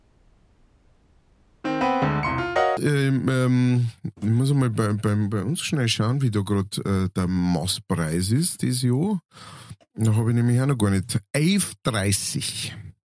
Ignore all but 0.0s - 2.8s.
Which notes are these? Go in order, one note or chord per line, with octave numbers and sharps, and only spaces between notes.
D#3 C4
B3 C4 B4
D2 D3 G#3
E1 C2 C6 C#7
F4
F#4 A#4 C#5 D#5 F5 F#5